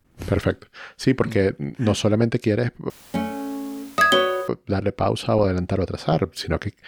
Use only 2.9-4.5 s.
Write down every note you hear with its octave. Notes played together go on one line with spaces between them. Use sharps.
A3 C#4
E5 D#6 G#6
F#4 B4 C#5 G7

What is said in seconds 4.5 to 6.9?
darle pausa o adelantar o atrasar, sino que